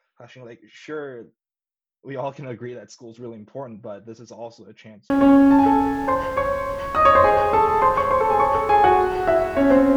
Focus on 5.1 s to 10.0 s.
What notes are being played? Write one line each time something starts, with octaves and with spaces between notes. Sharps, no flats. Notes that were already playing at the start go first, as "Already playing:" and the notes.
Already playing: C#4 C#5
C#4 C#5
A5
G#5
A4 A5
C5 C6
C#5 C#6
D#5 D#6
C#5 C#6
C5 C6
G#4 G#5
A4 A5
C5 C6
C#5 C#6
C5 C6
A4 A5
G#4 G#5
C#5 C#6
A4 A5
G#4 G#5
F#4 F#5
E4 E5
C#4 C#5
C4 C5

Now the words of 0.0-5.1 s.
actually, like sure, we all can agree that school is really important, but this is also a chance